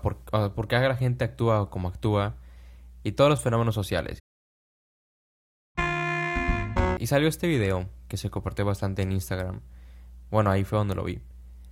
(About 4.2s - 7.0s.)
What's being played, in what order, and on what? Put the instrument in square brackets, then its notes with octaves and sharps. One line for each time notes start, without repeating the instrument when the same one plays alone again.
[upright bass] D#3 [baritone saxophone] F4
[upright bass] C4
G#1 A#3
[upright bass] E2 E4 [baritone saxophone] F#3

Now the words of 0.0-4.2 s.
Por, porque la gente actúa como actúa. Y todos los fenómenos sociales.